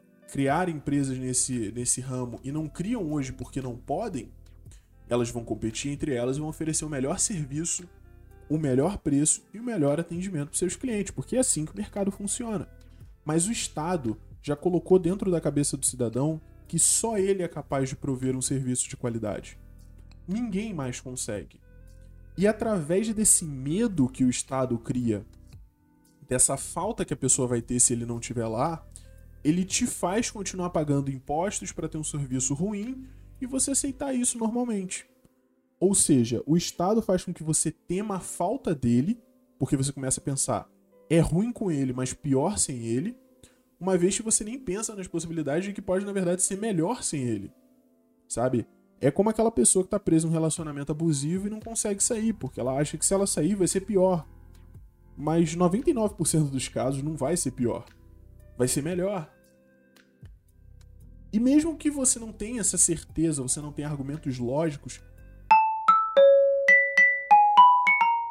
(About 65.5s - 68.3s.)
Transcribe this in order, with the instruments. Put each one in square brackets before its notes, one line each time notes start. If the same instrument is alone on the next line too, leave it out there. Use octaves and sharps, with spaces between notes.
[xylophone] A5
E6
C#5
B6
B6
G#5
B5
C#7
A#5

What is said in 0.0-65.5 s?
criar empresas nesse, nesse ramo e não criam hoje porque não podem, elas vão competir entre elas e vão oferecer o melhor serviço, o melhor preço e o melhor atendimento para seus clientes, porque é assim que o mercado funciona. Mas o Estado já colocou dentro da cabeça do cidadão que só ele é capaz de prover um serviço de qualidade. Ninguém mais consegue. E através desse medo que o Estado cria, dessa falta que a pessoa vai ter se ele não estiver lá, ele te faz continuar pagando impostos para ter um serviço ruim e você aceitar isso normalmente. Ou seja, o Estado faz com que você tema a falta dele, porque você começa a pensar, é ruim com ele, mas pior sem ele, uma vez que você nem pensa nas possibilidades de que pode, na verdade, ser melhor sem ele. Sabe? É como aquela pessoa que tá presa em um relacionamento abusivo e não consegue sair, porque ela acha que se ela sair vai ser pior. Mas 99% dos casos não vai ser pior. Vai ser melhor. E mesmo que você não tenha essa certeza, você não tenha argumentos lógicos